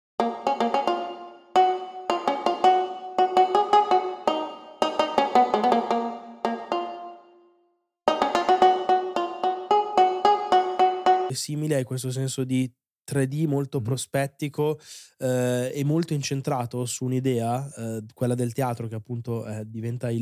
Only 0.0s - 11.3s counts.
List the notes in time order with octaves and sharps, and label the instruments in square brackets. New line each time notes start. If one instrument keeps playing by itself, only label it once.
[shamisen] A#3
C#4
A#3
C#4
F4
F#4
F4
C#4
F4
F#4
F#4
F#4
G#4
G#4
F#4
D#4
D#4
D#4
C#4
B3
G#3
B3
A#3
A#3
A#3
F4
D#4
C#4
F4
F#4
F#4
F#4
F4
F#4
G#4
F#4
G#4
F#4
F#4
F#4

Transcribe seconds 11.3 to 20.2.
è simile a questo senso di 3D molto mm. prospettico eh, e molto incentrato su un'idea, eh, quella del teatro che appunto eh, diventa il